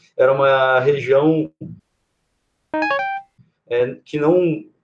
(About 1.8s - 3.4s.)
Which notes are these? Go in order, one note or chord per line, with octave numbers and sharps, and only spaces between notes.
D#4
G#5
C#5
G5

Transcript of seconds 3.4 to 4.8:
é, que não